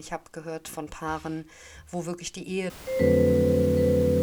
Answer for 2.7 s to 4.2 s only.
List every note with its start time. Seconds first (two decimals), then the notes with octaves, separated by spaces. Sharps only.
2.87 C5
2.99 F2 D3 F#3 A3 C4 B4
3.77 B4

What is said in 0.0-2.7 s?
Ich habe gehört von Paaren, wo wirklich die Ehe